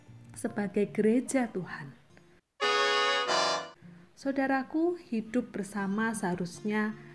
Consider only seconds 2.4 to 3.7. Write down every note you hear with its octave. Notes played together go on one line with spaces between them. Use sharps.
C#3 B3 G#4 C#5
F#2 B2 E3 F4 D5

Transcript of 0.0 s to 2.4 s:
sebagai gereja Tuhan.